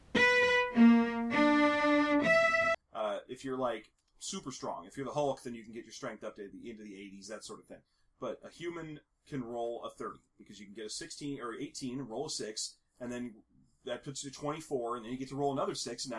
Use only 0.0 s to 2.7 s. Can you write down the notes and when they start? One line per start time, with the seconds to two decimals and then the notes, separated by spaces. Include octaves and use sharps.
0.15 B4
0.74 A#3
1.32 D4
2.23 E5